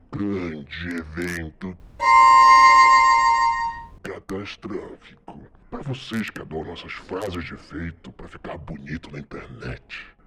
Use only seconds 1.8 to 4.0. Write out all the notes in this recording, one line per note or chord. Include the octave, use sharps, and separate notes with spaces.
A#5 C6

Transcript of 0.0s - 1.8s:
grande evento